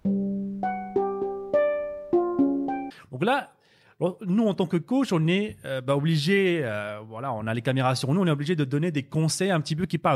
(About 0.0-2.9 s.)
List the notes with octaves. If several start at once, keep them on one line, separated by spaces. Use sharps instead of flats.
G3
F#5
G4
G4
D5
F4
C#4
G5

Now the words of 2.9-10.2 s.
Donc là, nous en tant que coach, on est euh, bah, obligé, euh, voilà, on a les caméras sur nous, on est obligé de donner des conseils un petit peu qui parlent